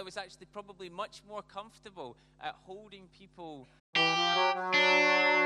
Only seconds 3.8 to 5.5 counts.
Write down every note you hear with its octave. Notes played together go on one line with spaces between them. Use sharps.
E3 G4
F3
F#3
F#3
D4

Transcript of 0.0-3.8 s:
was actually probably much more comfortable at holding people